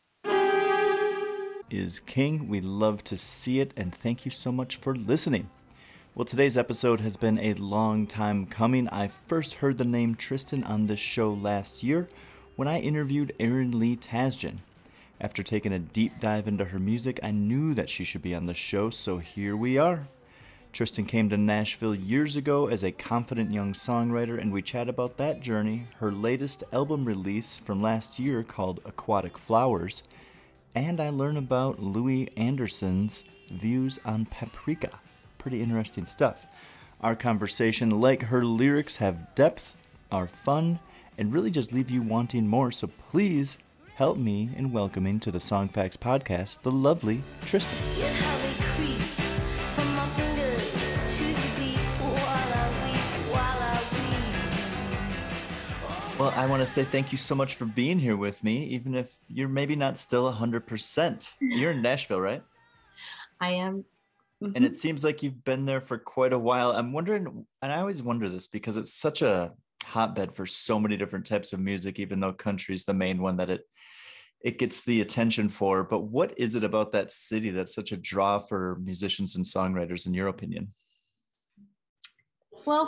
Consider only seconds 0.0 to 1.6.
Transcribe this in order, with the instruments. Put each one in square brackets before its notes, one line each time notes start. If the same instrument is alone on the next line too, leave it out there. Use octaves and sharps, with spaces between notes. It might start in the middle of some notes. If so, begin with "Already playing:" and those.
[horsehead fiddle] G4 G#4